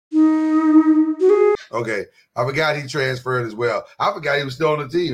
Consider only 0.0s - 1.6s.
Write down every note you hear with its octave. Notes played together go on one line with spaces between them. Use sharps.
D#4
F#4
G#4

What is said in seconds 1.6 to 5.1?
Okay, I forgot he transferred as well. I forgot he was still on the team.